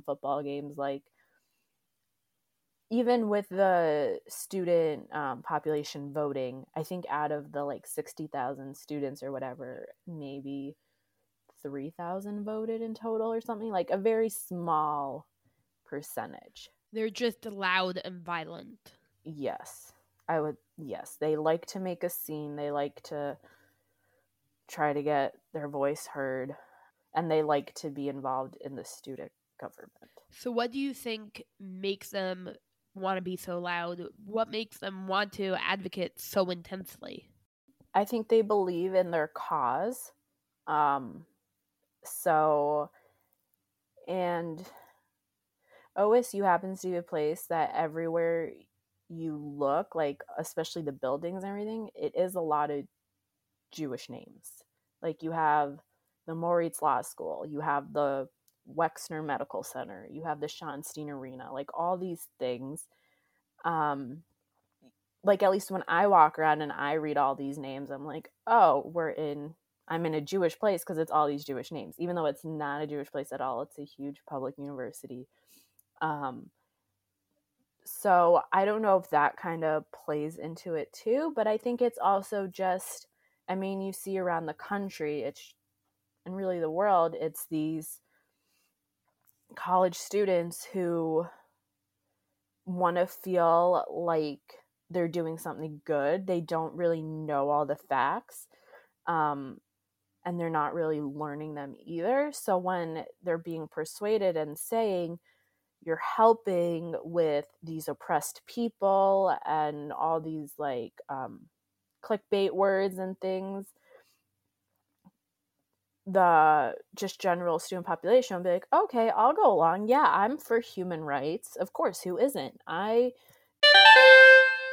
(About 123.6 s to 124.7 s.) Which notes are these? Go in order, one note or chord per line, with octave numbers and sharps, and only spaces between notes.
D5
G5
A5
C5